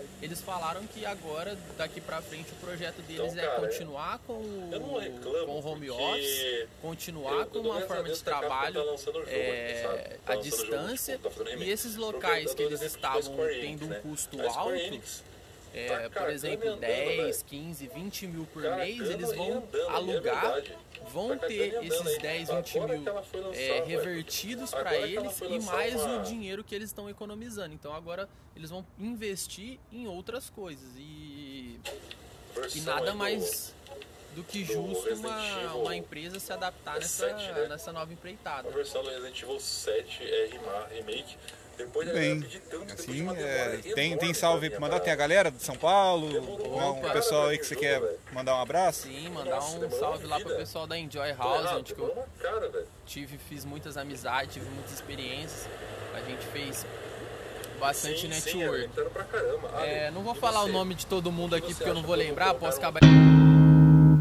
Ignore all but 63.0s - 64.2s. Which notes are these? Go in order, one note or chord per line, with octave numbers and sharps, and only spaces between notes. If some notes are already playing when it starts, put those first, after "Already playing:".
D2 D#3 C4